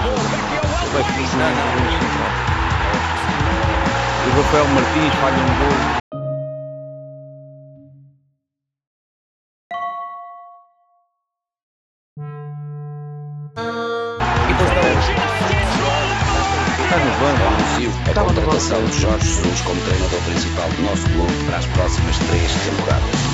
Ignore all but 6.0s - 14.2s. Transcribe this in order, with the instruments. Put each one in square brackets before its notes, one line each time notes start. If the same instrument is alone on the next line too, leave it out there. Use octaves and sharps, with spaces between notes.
[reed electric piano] C#3 C#4 D#5
[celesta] F5 C#6
[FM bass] D3
[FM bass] G#2 [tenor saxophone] A#3